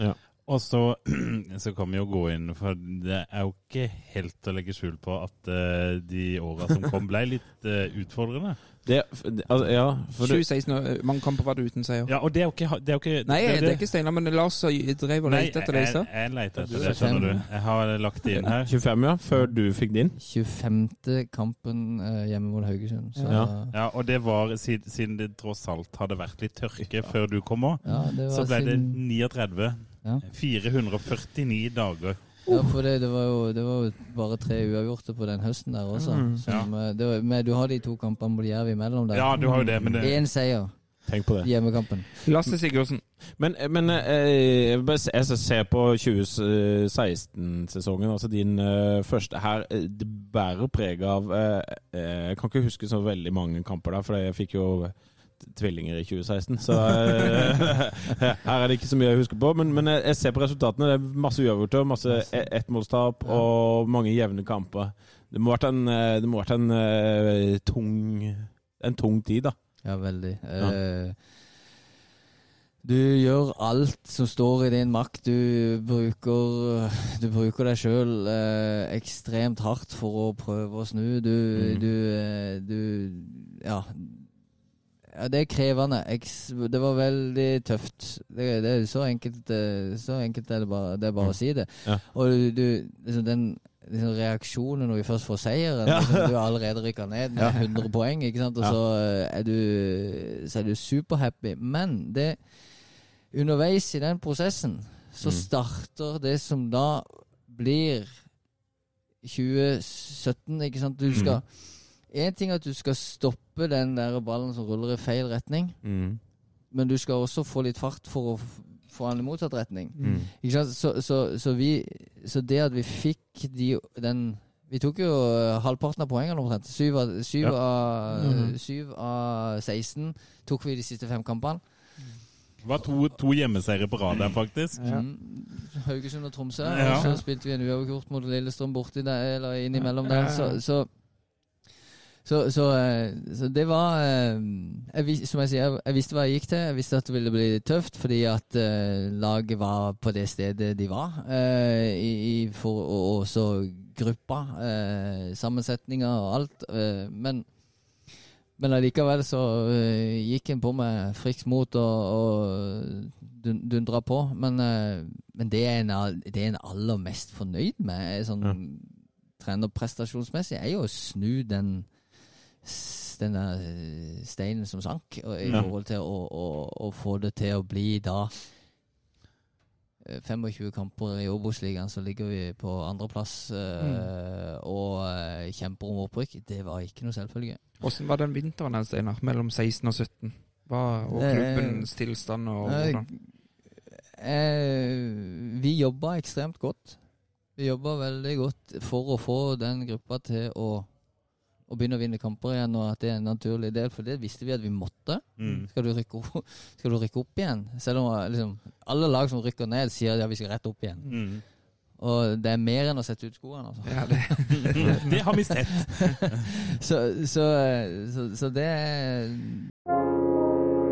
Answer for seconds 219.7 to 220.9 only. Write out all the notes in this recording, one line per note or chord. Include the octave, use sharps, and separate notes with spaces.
F2 C#3 F3 F4
D#4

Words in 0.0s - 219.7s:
Og så, så kan vi jo gå inn, for det er jo ikke helt å legge skjul på at uh, de åra som kom, ble litt uh, utfordrende. Det, det- altså, ja, for det, 2016, man kan på var det uten seier. Ja, og det er jo ikke, det er jo ikke Nei, det, er ikke Steinar, men Lars drev og lette etter disse. jeg, jeg leter etter det, skjønner du. Jeg har lagt det inn her. 25, ja. Før du fikk din. 25. kampen eh, hjemme mot Haugesund. Så, Ja. ja. Ja, og det var siden, siden det tross alt hadde vært litt tørke før du kom òg, ja, så ble det siden- 39. Ja. 449 dager. Ja, for det, det, var jo, det var jo bare tre uavgjorte på den høsten der også. Som, ja. det var, men du har de to kampene mot Jerv imellom der. Ja, du har jo det, men det Én seier Tenk på det. hjemmekampen. Lasse Sigurdsen. Men, men eh, jeg skal se- ser på 2016-sesongen, altså din eh, første her. eh, Det bærer preg av eh, eh, Jeg kan ikke huske så veldig mange kamper der, for jeg fikk jo tvillinger i 2016. Så eh, her er det ikke så mye jeg husker på. Men, men jeg ser på resultatene. Det er masse uavgjorte, masse e- ettmålstap og mange jevne kamper. Det må ha vært en, eh, det må ha vært en eh, tung En tung tid, da. Ja, veldig. Eh, du gjør alt som står i din makt. Du bruker, du bruker deg sjøl eh, ekstremt hardt for å prøve å snu. Du, du, eh, du Ja. Ja, det er krevende. Det var veldig tøft. Det, det er så enkelt eh, Så enkelt er det bare, det er bare å si det. Ja. Og du, liksom den liksom reaksjonen når vi først får seieren Ja. liksom, Du har allerede rykka ned med 100 poeng, ikke sant? og så eh, er du, så er du superhappy. Men det underveis i den prosessen så starter det som da blir 2017, ikke sant. Du skal En ting er at du skal stoppe den der ballen som ruller i feil retning, Mm. men du skal også få litt fart for å få den i motsatt retning. Mm. Ikke sant? Så, så, så, vi, så det at vi fikk de, den Vi tok jo eh, halvparten av poengene omtrent. Syv av, syv, Ja. av, syv av 16 tok vi de siste fem kampene. Det var to, to hjemmeseiere på rad her, faktisk. Ja. Haugesund og Tromsø. Ja. Og så spilte vi en uavgjort mot Lillestrøm borti der, eller innimellom der. Så, så, så, så, eh, så det var eh, jeg, Som jeg sier, jeg visste hva jeg gikk til. Jeg visste at det ville bli tøft, fordi at eh, laget var på det stedet de var. i, i, for, og også gruppa, sammensetninger og alt. men men allikevel så gikk en på med friskt mot og, og dundra på. Men, men det, er en, det er en aller mest fornøyd med, sånn ja. trenerprestasjonsmessig, er jo å snu den s- den der øh, steinen som sank, og, i Ja. forhold til å, å, å få det til å bli da øh, 25 kamper i Obos-ligaen, så ligger vi på andreplass mm. og kjemper om opprykk. Det var ikke noe selvfølge. Hvordan var den vinteren den Steinar? Mellom 16 og 17? Hva, og Eh, tilstand og Eh, hvordan? Eh, vi jobba ekstremt godt. Vi jobba veldig godt for å få den gruppa til å, å begynne å vinne kamper igjen, og at det er en naturlig del, for det visste vi at vi måtte. Mm. Skal, du rykke opp, skal du rykke opp igjen? Selv om liksom, alle lag som rykker ned, sier ja, vi skal rette opp igjen. Mm. Og det er mer enn å sette ut skoene, altså. Ja, det, Det har vi sett. Så, så, så, så det er